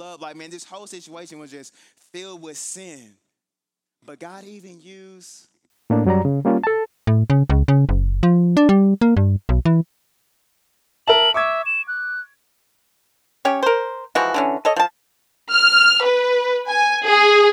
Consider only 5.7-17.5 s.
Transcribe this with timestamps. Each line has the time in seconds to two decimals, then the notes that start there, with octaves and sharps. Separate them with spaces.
5.90 A2 A#3 D4
6.05 F#2 F#3 G3 D5 A#5
6.25 C#3
6.45 G3 A#3 C#4 F4
6.64 A4 A5
7.07 A2
7.30 C#3
7.50 C#2
7.68 C#3
7.89 F#1
8.23 F3
8.57 D4
8.69 G3
9.01 A#3
9.17 G2
9.49 B1
9.65 E3
11.08 A#4 E5 A5 F#7
11.34 E5 C#6 D6 G#6
11.66 E7
11.88 F#6
13.45 C#4 G4 C#5
13.63 A#4 C5
14.15 E3 F3 G#3 F#4
14.34 D3 E3 C#4
14.65 A4 C#5 D#5
14.76 F3 A5
15.52 F6
16.04 B4
16.70 G#5
17.06 G#4